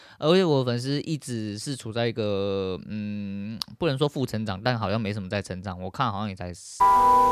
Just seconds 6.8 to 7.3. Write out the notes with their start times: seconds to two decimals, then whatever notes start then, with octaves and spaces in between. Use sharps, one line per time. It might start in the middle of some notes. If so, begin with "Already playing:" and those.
Already playing: E4 G4 A#4
6.94 B3